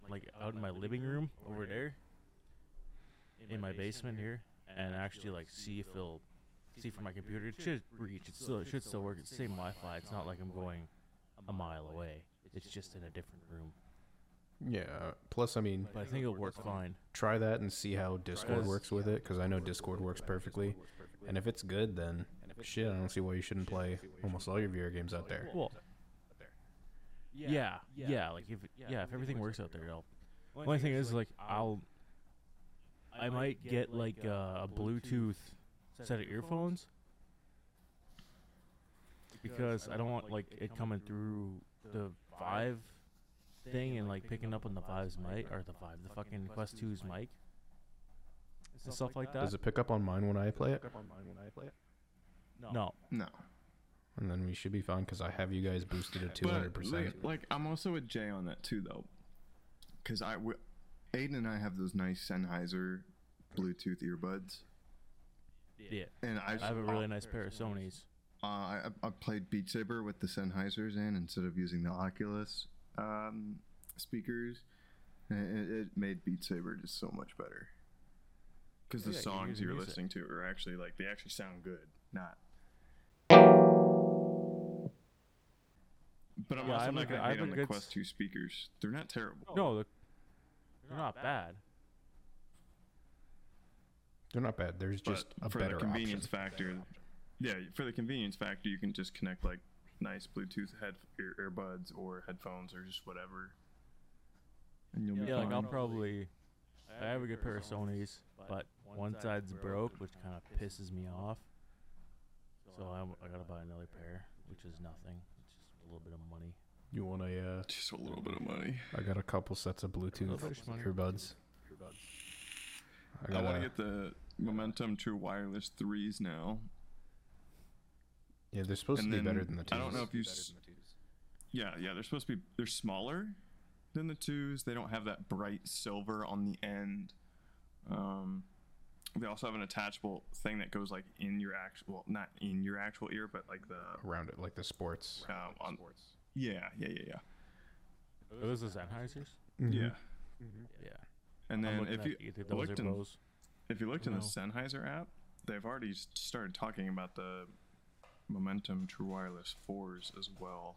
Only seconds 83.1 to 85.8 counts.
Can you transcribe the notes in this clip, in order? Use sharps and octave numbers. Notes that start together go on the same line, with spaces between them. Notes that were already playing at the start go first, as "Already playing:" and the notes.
E3 F#3 A#3 G4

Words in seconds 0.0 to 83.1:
like out in my living room over there, in my basement here, and actually like see if it'll see from my computer. It should reach. It still it should still work. It's the same Wi-Fi. It's not like I'm going a mile away. It's just in a different room. Yeah. Plus, I mean, But I think it'll work fine. try that and see how Discord works with it, because I know Discord works perfectly. And if it's good, then shit, I don't see why you shouldn't play almost all your VR games out there. Well, yeah, yeah, like if yeah, if everything works out there, I'll. Only thing is, like, I'll. I might get like uh, a Bluetooth set of earphones. Because I don't want like it coming through the Vive thing and like picking up on the Vive's mic or the Vive, the fucking Quest 2's mic. and stuff like that. Does it pick up on mine when I play it? No, No, And then we should be fine, because I have you guys boosted at 200%. Like, like, I'm also with Jay on that too, though, because I, w- Aiden and I have those nice Sennheiser Bluetooth earbuds, yeah. and I, I have a really nice pair of Sony's. Uh, I, I played Beat Saber with the Sennheisers in instead of using the Oculus um, speakers, It, it, made Beat Saber just so much better. Because the Yeah, songs you're it. listening to are actually like they actually sound good, not.